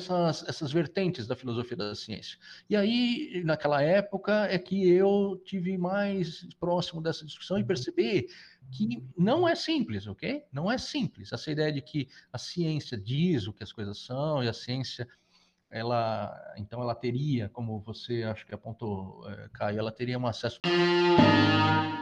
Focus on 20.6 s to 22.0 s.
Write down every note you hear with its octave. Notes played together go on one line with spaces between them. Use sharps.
F3
G#2 D#3 B3 D4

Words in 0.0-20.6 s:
essas, essas vertentes da filosofia da ciência. E aí, naquela época, é que eu tive mais próximo dessa discussão e percebi que não é simples, ok? Não é simples. Essa ideia de que a ciência diz o que as coisas são e a ciência ela então ela teria, como você acho que apontou, é, Caio, ela teria um acesso